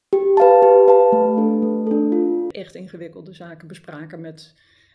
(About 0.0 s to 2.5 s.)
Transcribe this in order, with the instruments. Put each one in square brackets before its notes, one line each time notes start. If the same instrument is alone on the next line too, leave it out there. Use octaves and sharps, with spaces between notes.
[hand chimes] G4
B4 F5 A5
G4
B4 F5 A5
A3
D4 A4
A3
D4 A4
F4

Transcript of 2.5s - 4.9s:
echt ingewikkelde zaken bespraken met,